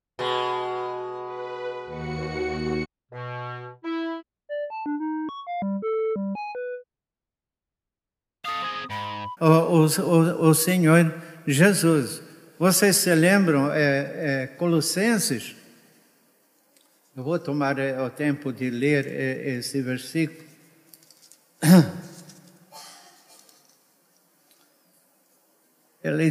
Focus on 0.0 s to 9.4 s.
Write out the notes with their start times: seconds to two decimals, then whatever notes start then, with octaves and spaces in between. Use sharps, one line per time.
0.19 B2 G#3
1.23 B4
1.86 D#2 F#4 C#7
3.12 B2
3.84 E4
4.49 D5
4.70 A5
4.86 D4
5.00 D#4
5.29 C#6
5.47 F5
5.62 G3
5.82 A4
6.16 G3
6.35 G#5
6.55 B4
8.45 A4 F5 D#6
8.62 C4 G#4
8.90 G#2 B5